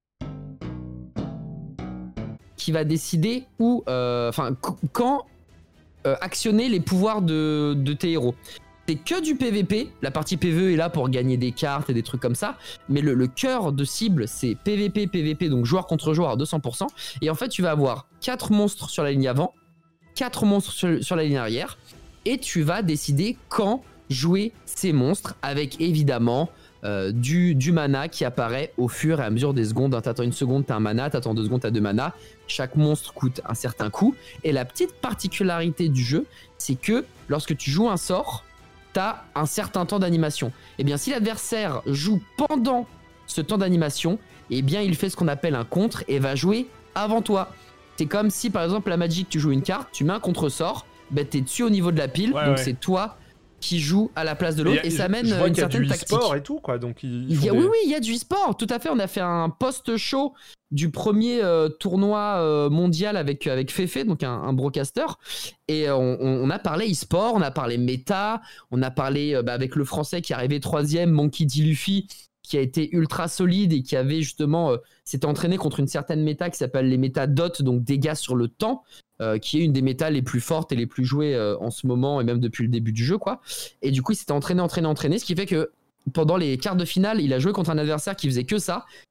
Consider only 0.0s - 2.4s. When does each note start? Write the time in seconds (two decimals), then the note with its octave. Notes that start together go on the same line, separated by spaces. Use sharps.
0.21 G1 C4
0.61 B1 B2 D#3
1.16 G1 C3 E3 A3
1.78 B1 A#2
2.17 G1 F#2 A2 C3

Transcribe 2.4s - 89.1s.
qui va décider euh, quand euh, actionner les pouvoirs de, tes héros. C'est que du PVP. La partie PVE est là pour gagner des cartes et des trucs comme ça. Mais le, cœur de cible, c'est PVP, PVP, donc joueur contre joueur à 200%. Et en fait, tu vas avoir 4 monstres sur la ligne avant, 4 monstres sur la ligne arrière. Et tu vas décider quand jouer ces monstres avec évidemment euh, du, mana qui apparaît au fur et à mesure des secondes. T'attends une seconde, t'as un mana, t'attends deux secondes, t'as deux mana. Chaque monstre coûte un certain coût. Et la petite particularité du jeu, c'est que lorsque tu joues un sort, t'as un certain temps d'animation. Et eh bien, si l'adversaire joue pendant ce temps d'animation, eh bien, il fait ce qu'on appelle un contre et va jouer avant toi. C'est comme si, par exemple, la Magic, tu joues une carte, tu mets un contre-sort, ben, t'es dessus au niveau de la pile, donc c'est toi qui joue à la place de l'autre et ça mène une certaine tactique. sport et tout quoi. Donc il, Oui oui, il y a du e-sport, tout à fait. On a fait un post-show du premier euh, tournoi euh, mondial avec avec Fefe, donc un, broadcaster et on, a parlé e-sport, on a parlé méta, on a parlé euh, bah, avec le français qui est arrivé troisième, Monkey D. Luffy qui a été ultra solide et qui avait justement s'était entraîné contre une certaine méta qui s'appelle les méta dot donc dégâts sur le temps euh, qui est une des métals les plus fortes et les plus jouées euh, en ce moment et même depuis le début du jeu quoi. Et du coup, il s'était entraîné, entraîné, entraîné, ce qui fait que pendant les quarts de finale, il a joué contre un adversaire qui faisait que ça.